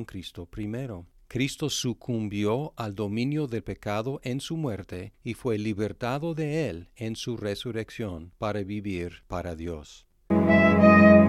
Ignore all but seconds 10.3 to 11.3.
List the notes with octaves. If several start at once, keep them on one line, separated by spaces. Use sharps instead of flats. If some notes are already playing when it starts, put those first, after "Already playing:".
Already playing: F#2 E3 G#3
E5
D#5